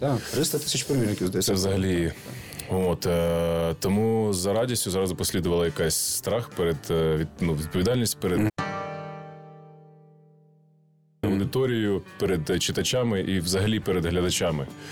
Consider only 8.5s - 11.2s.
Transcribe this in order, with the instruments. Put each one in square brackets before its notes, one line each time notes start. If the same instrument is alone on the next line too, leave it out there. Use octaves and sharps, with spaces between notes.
[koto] D#3 G3 G4 A4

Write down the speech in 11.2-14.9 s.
аудиторією, перед е, читачами і взагалі перед глядачами.